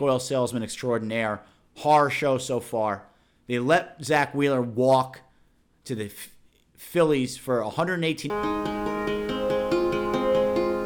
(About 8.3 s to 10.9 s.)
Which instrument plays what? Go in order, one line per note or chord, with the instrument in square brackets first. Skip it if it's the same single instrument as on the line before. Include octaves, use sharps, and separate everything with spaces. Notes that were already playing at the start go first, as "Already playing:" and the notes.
Already playing: [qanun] G#3
D#4
G#3
A#4
G#3
C4
G#3
F4
G#3
C4
G#3
F4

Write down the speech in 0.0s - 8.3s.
oil salesman extraordinaire, horror show so far. They let Zack Wheeler walk to the Phillies for $118